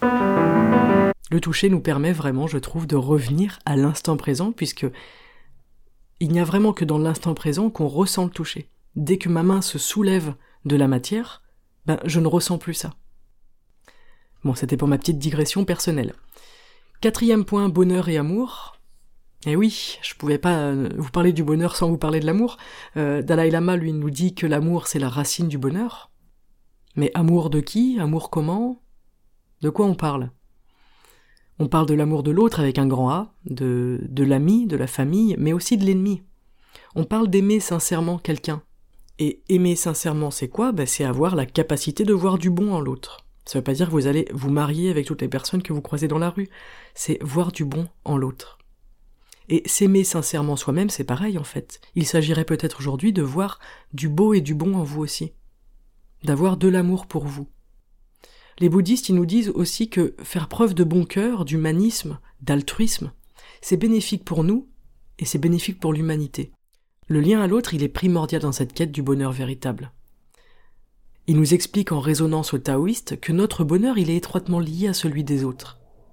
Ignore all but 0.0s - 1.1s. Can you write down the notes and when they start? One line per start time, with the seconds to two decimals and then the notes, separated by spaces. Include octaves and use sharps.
0.02 B3
0.20 G3
0.36 E3
0.55 A2
0.72 B3
0.89 G3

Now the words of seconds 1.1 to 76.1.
Le toucher nous permet vraiment, je trouve, de revenir à l'instant présent, puisque il n'y a vraiment que dans l'instant présent qu'on ressent le toucher dès que ma main se soulève de la matière, ben je ne ressens plus ça. Bon, c'était pour ma petite digression personnelle. Quatrième point, bonheur et amour. Eh oui, je pouvais pas euh, vous parler du bonheur sans vous parler de l'amour. Euh, Dalai Lama, lui, nous dit que l'amour, c'est la racine du bonheur. Mais amour de qui? Amour comment? De quoi on parle? On parle de l'amour de l'autre avec un grand A, de, de l'ami, de la famille, mais aussi de l'ennemi. On parle d'aimer sincèrement quelqu'un, et aimer sincèrement, c'est quoi? Ben, C'est avoir la capacité de voir du bon en l'autre. Ça veut pas dire que vous allez vous marier avec toutes les personnes que vous croisez dans la rue. C'est voir du bon en l'autre. Et s'aimer sincèrement soi-même, c'est pareil en fait. Il s'agirait peut-être aujourd'hui de voir du beau et du bon en vous aussi. D'avoir de l'amour pour vous. Les bouddhistes, ils nous disent aussi que faire preuve de bon cœur, d'humanisme, d'altruisme, c'est bénéfique pour nous et c'est bénéfique pour l'humanité. Le lien à l'autre, il est primordial dans cette quête du bonheur véritable. Il nous explique en résonance au taoïste que notre bonheur, il est étroitement lié à celui des autres.